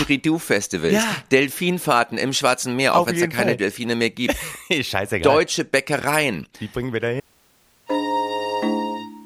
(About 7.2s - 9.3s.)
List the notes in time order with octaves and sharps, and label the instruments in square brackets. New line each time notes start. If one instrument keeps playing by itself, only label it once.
[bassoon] G#2 [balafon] D4 C5 [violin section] A#5
[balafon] A3 D4 E4